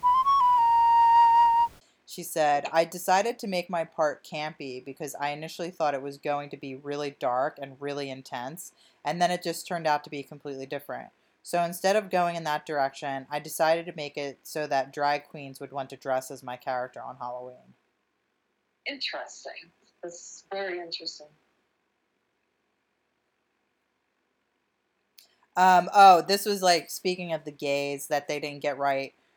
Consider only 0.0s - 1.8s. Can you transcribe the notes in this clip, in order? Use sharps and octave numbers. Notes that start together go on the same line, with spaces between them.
B5
C6
C#6
B5
A#5